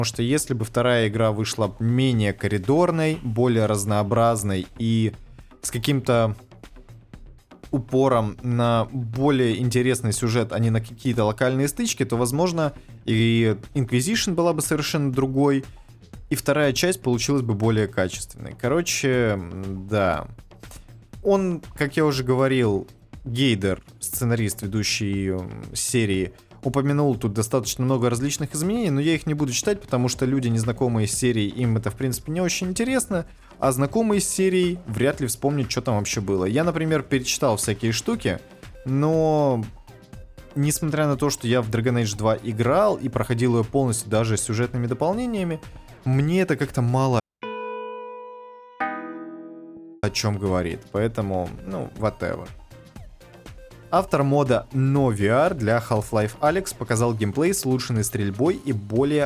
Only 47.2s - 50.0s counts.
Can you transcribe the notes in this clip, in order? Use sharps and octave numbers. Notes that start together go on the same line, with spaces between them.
A3 B4
E3 G#3 B3 D#4 G5